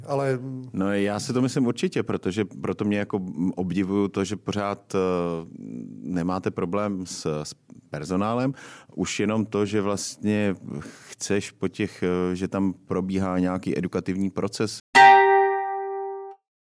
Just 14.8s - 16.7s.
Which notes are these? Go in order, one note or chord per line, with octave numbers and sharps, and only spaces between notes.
G4 A#5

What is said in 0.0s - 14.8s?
Ale... No já si to myslím určitě, protože proto mě jako obdivuju to, že pořád eh, nemáte problém s, s personálem, už jenom to, že vlastně chceš po těch, eh, že tam probíhá nějaký edukativní proces